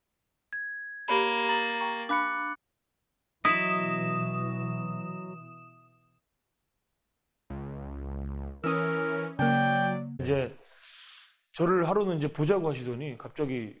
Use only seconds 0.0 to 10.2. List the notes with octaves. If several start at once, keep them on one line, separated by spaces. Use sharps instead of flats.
G#6
A#3 G4 C#5 B5
A#5 D#6 A6 F#7
G5 A#5 C#6
D4 F5 B5 D6 F#6 C#7
B2 E3 F#3 E4 D#5 D#6 E7
C#2
E3 C#4 A#4 D#6 E6
C#3 F#3 A#3 D5 G5